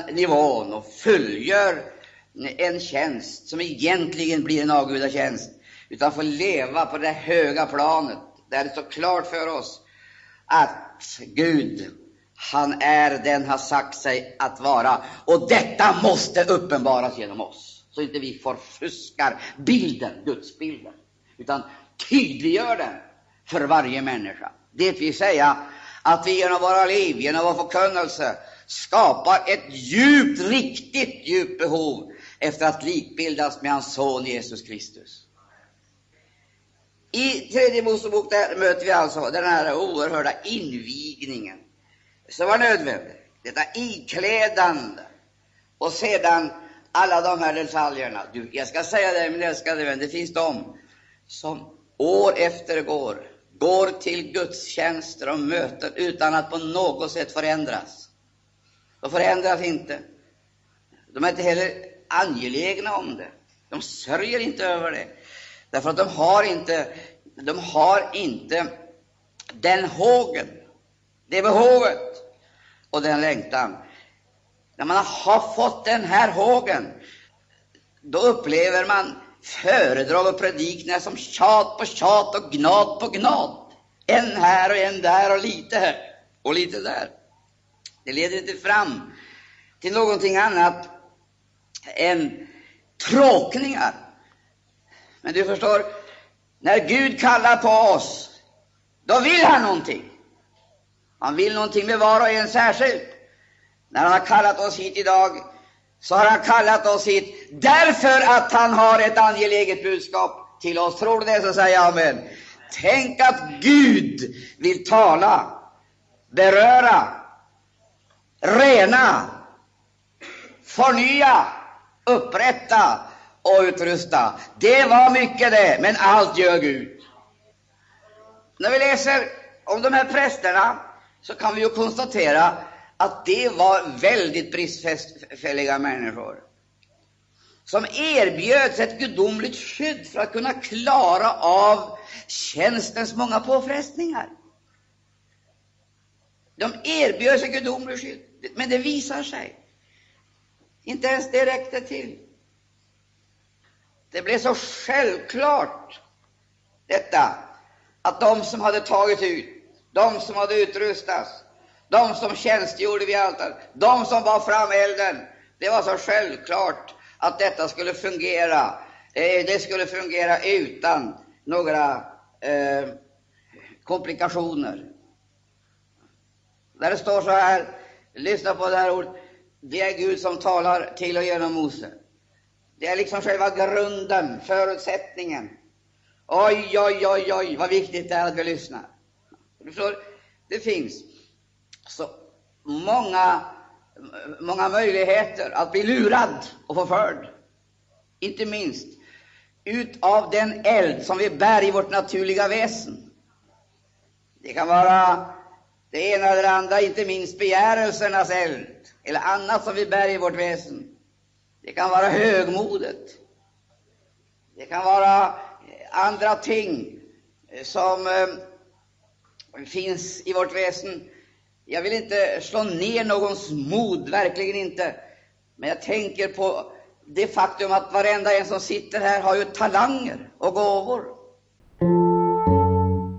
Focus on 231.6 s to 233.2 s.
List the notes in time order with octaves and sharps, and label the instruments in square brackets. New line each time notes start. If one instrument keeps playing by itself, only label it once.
[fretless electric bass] F3 [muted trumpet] A4
[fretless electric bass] F#2